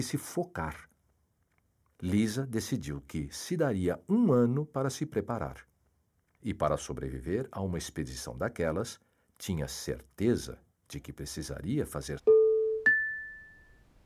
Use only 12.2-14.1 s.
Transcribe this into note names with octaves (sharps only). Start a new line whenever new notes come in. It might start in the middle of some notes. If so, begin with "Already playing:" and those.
A4
A6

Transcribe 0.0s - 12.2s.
se focar. Lisa decidiu que se daria um ano para se preparar. E para sobreviver a uma expedição daquelas, tinha certeza de que precisaria fazer